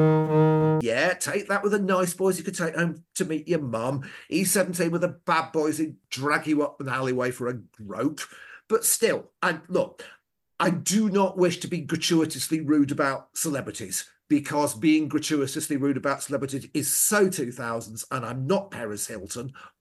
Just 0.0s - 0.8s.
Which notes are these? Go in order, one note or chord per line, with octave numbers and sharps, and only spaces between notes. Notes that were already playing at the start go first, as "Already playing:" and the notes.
Already playing: D#3
D#3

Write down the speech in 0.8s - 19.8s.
Yeah, take that with the nice boys you could take home to meet your mum. E17 with the bad boys who drag you up an alleyway for a grope. But still, and look, I do not wish to be gratuitously rude about celebrities because being gratuitously rude about celebrities is so 2000s, and I'm not Paris Hilton.